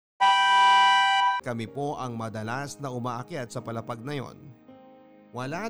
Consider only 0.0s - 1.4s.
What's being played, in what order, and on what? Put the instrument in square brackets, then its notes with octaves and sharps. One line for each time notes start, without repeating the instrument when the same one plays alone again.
[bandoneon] G5 B5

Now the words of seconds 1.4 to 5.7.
kami po ang madalas na umaakyat sa palapag na yon wala